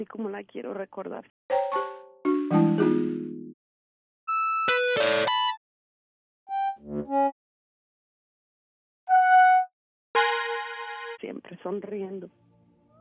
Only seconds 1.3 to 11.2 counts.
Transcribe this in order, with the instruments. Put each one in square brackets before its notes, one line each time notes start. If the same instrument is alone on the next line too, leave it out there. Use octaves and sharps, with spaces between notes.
[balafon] C5 C#5 G5 A#5
G4 C5 A5 C#6
D4 F#4
E3 G3 G#3 D4 E4 A5
B3 D#4 F4 G4 G#4
[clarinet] E6
[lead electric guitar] B4
[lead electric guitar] A4 C#5 [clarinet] D5
[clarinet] A5 [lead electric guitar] B5
[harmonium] G5
D2
C#4
[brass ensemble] F#5
[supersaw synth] A#4 G#5 C6 F#6 A#6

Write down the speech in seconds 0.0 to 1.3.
como la quiero recordar